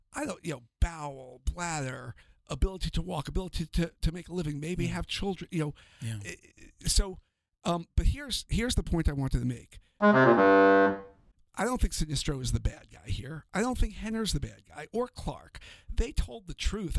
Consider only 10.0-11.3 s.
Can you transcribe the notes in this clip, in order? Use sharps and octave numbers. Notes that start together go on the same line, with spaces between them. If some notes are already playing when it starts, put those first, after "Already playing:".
G#3
C3
A#2
G2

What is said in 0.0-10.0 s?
I don't, you know, bowel, bladder, ability to walk, ability to, to make a living, maybe have children, you know. Yeah. So, um, but here's here's the point I wanted to make.